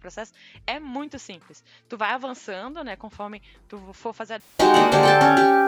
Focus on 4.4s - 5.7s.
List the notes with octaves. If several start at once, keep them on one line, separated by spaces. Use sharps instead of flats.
G#3 D#4 F#4 G4
A#3 D4 F#5
D3 G#3 G4 C5
A4 G5 A5
C#4
G4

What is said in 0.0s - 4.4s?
processo, é muito simples. Tu vai avançando, né, conforme tu for fazer